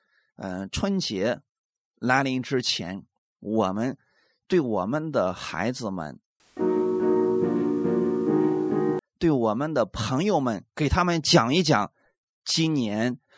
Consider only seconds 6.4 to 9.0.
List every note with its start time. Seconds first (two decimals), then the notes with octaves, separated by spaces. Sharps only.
6.57 F#3 A#3 D#4 F#4
7.00 F#3 A#3 D#4 F#4
7.42 F3 A#3 D4 F#4
7.84 F3 A#3 D4 F#4
8.26 D#3 G#3 D#4 F#4
8.69 D#3 G#3 D#4 F#4